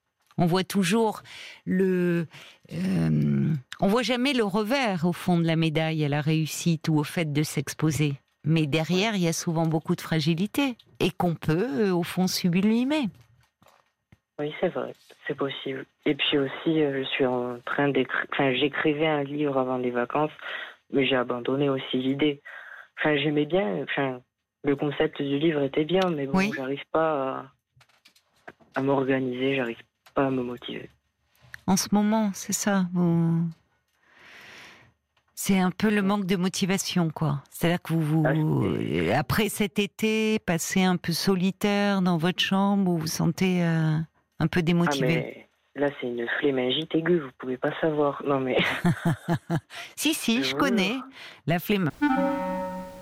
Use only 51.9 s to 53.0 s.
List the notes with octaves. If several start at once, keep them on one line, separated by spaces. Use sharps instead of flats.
D4
C4
F#3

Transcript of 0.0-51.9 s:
On voit toujours le, euh, on voit jamais le revers au fond de la médaille à la réussite ou au fait de s'exposer. Mais derrière, il y a souvent beaucoup de fragilité et qu'on peut, euh, au fond, sublimer. Oui, c'est vrai, c'est possible. Et puis aussi, euh, je suis en train d'écrire. Enfin, j'écrivais un livre avant les vacances, mais j'ai abandonné aussi l'idée. Enfin, j'aimais bien. Enfin, le concept du livre était bien, mais bon, j'arrive pas à, à m'organiser, j'arrive pas à me motiver. En ce moment, c'est ça. C'est un peu le manque de motivation, quoi. C'est-à-dire que vous, ah, après cet été, passez un peu solitaire dans votre chambre, vous vous sentez euh, un peu démotivé. Ah, là, c'est une flémingite aiguë, vous pouvez pas savoir. Non, mais. si, si, je, connais la flemme.